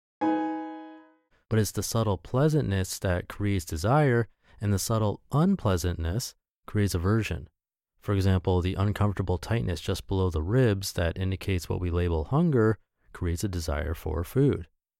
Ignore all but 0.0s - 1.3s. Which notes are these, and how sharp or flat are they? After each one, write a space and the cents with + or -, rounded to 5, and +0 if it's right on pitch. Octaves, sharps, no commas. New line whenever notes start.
D#4 +25 B4 +25 G#5 +0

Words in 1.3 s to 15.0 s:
but it's the subtle pleasantness that creates desire, and the subtle unpleasantness creates aversion. For example, the uncomfortable tightness just below the ribs that indicates what we label hunger creates a desire for food.